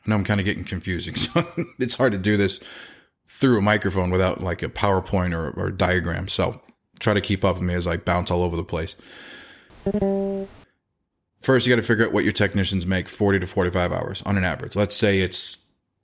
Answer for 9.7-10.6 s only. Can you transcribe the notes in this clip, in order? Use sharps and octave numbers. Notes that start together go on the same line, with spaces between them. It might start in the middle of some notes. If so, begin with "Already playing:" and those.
G3
G#3
G3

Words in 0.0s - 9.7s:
I know I'm kind of getting confusing. So it's hard to do this through a microphone without like a PowerPoint or, or diagram. So try to keep up with me as I bounce all over the place.